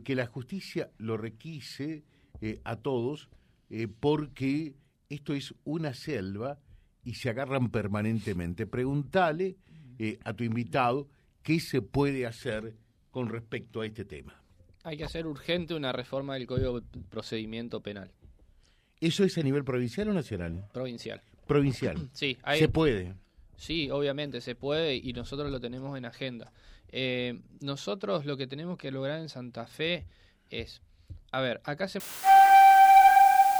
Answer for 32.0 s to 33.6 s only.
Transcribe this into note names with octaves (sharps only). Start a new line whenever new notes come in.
G5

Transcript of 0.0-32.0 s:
que la justicia lo requise eh, a todos eh, porque esto es una selva y se agarran permanentemente. Preguntale a tu invitado ¿Qué se puede hacer con respecto a este tema? Hay que hacer urgente una reforma del Código de Procedimiento Penal. ¿Eso es a nivel provincial o nacional? Provincial. Provincial. Sí. ¿Se puede? Sí, obviamente se puede y nosotros lo tenemos en agenda. Eh, nosotros lo que tenemos que lograr en Santa Fe es, a ver, acá se